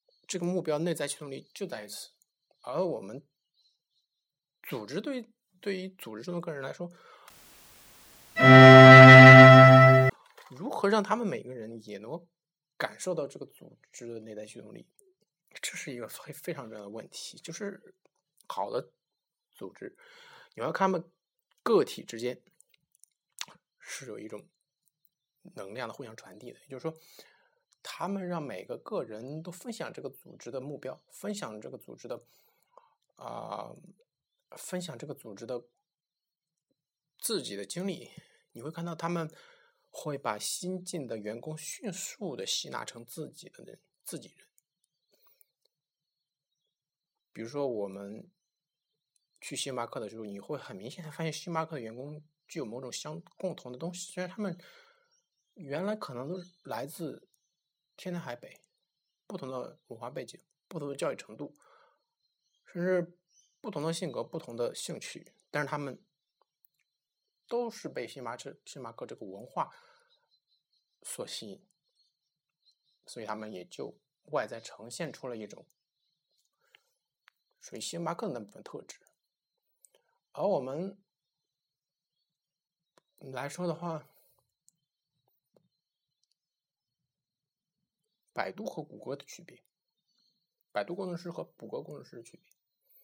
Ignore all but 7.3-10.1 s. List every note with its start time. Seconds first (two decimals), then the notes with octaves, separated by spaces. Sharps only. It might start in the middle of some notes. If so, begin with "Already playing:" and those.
8.41 C3 E5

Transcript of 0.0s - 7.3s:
这个目标内在驱动力就在于此。而我们组织对对于组织中的个人来说。